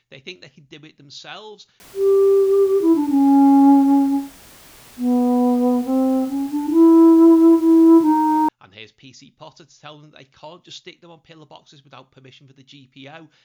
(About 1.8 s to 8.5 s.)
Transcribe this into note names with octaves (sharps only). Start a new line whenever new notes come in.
G4
E4
D4
C#4
B3
C4
C#4
D4
E4
E4
D#4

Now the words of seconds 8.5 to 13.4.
And here's PC Potter to tell them they can't just stick them on pillar boxes without permission for the GPO.